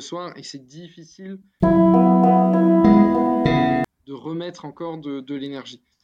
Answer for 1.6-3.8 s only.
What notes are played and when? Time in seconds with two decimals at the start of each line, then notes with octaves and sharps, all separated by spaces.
1.62 F#3 E4
1.94 B3
2.23 B3
2.53 E4
2.84 G#3 B3
3.15 B3
3.45 C#3 B3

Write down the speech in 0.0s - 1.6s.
soir et c'est difficile